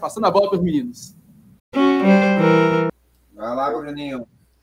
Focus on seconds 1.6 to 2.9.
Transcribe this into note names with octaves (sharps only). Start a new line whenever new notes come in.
C#4 F#4
G3 C5
E3 A#4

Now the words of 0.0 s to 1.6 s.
Passando a bola para os meninos.